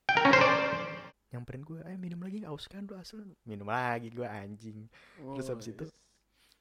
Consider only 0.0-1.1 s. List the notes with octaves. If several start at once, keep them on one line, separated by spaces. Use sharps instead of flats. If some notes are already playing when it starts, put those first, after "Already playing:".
G5
A#4
C#4
C5
D5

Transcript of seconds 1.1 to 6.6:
Nyamperin gue, ayo minum lagi aus kan lu asal Minum lagi gue anjing. Terus oh, habis itu, yes.